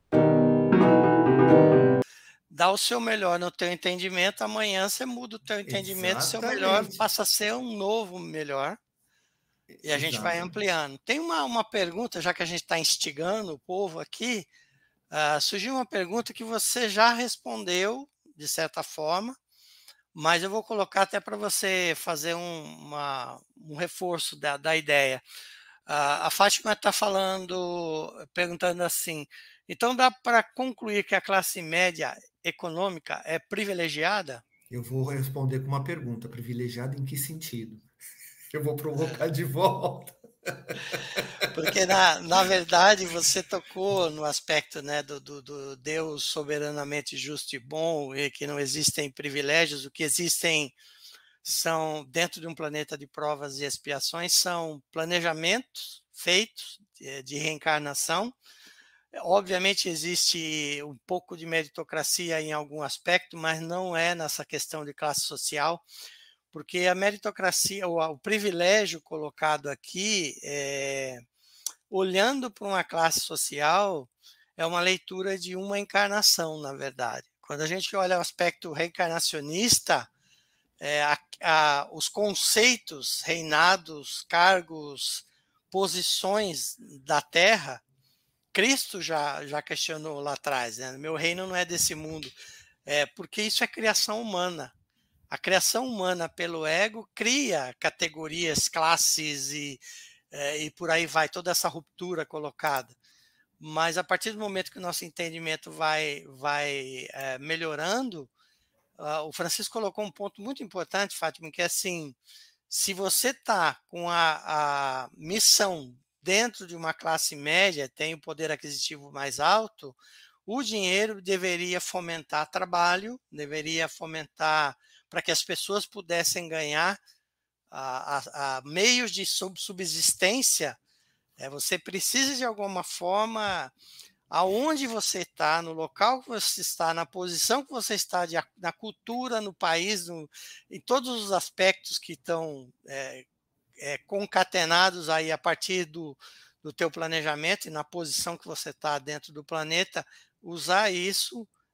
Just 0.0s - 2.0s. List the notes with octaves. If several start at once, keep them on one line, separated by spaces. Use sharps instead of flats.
E2 B2 D#3 G3
F#3
B2 E3 A3 D#4 F#4
E3
C3
E3
A2 D#3 G3 B3
C3